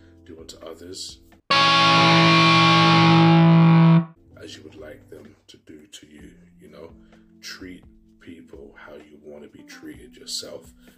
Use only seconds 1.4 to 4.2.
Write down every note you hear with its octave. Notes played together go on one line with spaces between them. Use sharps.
E3 C#5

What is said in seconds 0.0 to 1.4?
"Do unto others